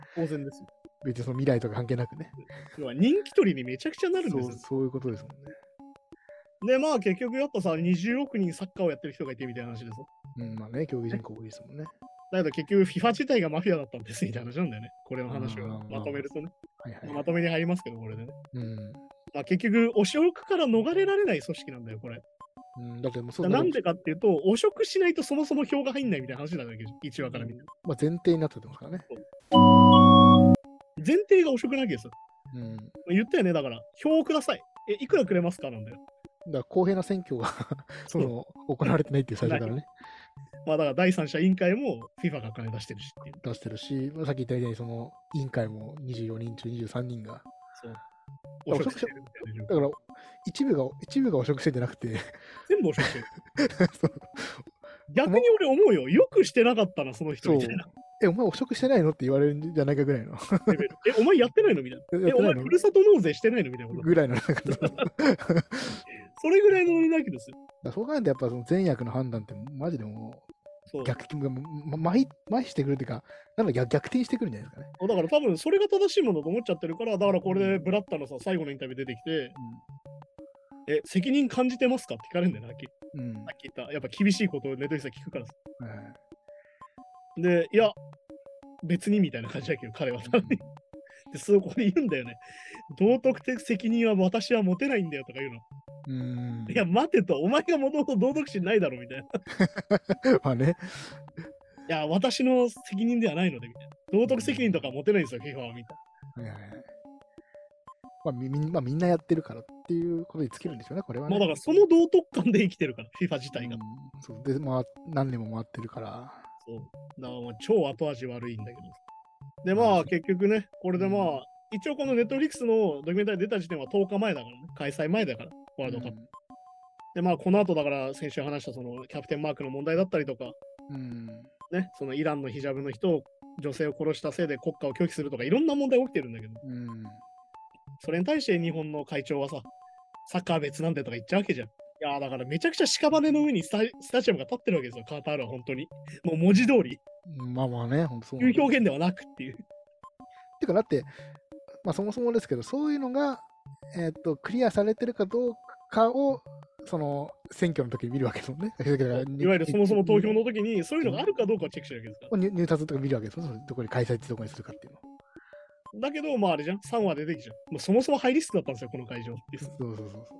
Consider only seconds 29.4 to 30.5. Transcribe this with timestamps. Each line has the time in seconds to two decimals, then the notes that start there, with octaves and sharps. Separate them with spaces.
29.53 G#2 F#3 B3 B5
29.92 C#6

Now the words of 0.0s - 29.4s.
当然ですよ。別にその未来とか関係なくね。要は人気取りにめちゃくちゃなるんですよ。そうそういうことですもんね。で、まあ結局やっぱさ、20億人サッカーをやってる人がいてみたいな話ですよ。うん、まあね、競技人口多いですもんね。だけど結局 FIFA 自体がマフィアだったんですみたいな話なんだよね。これの話をまとめるとね。はいはい。まとめに入りますけど、これでね。うん。まあ、結局、汚職から逃れられない組織なんだよ、これ。うん、だってもうそうなんでかっていうと、汚職しないとそもそも票が入んないみたいな話なんだけど、1話から見て。まあ、前提になってますからね。